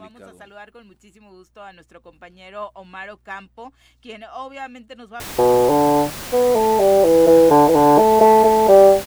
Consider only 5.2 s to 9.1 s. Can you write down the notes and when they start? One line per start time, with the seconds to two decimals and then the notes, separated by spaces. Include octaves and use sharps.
5.39 B2
5.70 D3
6.33 B3
6.56 A3
6.80 G3
7.04 E3
7.27 E3
7.51 D3
7.68 E3
7.75 D3
7.98 A3
8.21 A3
8.45 A3
8.69 G3